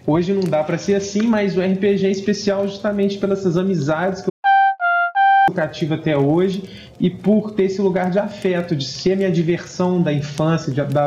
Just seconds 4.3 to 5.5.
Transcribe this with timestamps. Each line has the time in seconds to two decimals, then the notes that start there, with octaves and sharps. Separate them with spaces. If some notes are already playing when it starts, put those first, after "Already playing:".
4.44 G5
4.81 F5
5.16 G5